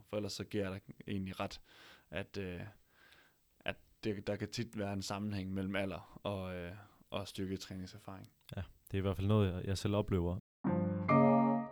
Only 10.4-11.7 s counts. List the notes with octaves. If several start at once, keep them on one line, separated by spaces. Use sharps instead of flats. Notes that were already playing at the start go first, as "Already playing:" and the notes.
G2 F3
C#3 A#3 D#5 D6 C7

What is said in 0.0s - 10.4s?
For ellers så giver der egentlig ret, at, øh, at det, der kan tit være en sammenhæng mellem alder og, øh, og styrketræningserfaring. Ja, det er i hvert fald noget, jeg, jeg selv oplever.